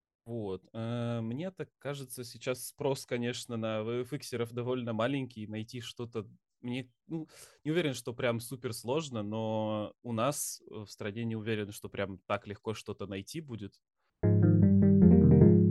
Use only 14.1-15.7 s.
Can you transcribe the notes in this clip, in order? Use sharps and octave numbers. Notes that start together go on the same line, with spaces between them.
G#2 F3 G#3
D#3 F3
G2 G3
D#3 G3
F2 F3 G#3
G3 A#3
C3 D#3
G3 A#3
G#2 F3 G#3